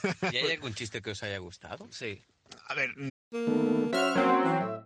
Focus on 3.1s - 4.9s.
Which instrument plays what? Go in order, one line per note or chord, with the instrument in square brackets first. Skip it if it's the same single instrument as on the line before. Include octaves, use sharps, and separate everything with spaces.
[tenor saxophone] A#3
[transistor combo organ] D#3 A3 B3
[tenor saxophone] F#3 [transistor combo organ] C#4 C5 F#5 [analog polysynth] E5 F6
[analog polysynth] F#3 C4 [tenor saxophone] A#3
[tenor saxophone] E3
[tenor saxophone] A2 [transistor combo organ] E5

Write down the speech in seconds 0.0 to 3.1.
¿Y hay algún chiste que os haya gustado? Sí. A ver,